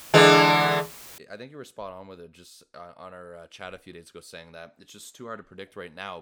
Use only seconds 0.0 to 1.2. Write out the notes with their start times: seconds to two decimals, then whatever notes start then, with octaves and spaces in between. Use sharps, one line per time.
0.14 D3 E3 G#3